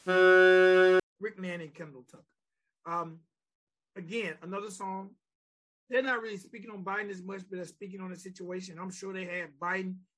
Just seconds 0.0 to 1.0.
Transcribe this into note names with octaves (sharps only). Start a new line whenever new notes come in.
F#3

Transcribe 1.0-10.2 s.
Rick Land and Kendall Tucker. Um, again, another song. They're not really speaking on Biden as much, but they're speaking on the situation. I'm sure they had Biden